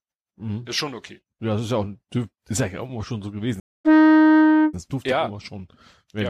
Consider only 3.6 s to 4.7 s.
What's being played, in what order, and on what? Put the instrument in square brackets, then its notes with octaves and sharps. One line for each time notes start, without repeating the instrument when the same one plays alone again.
[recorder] D#4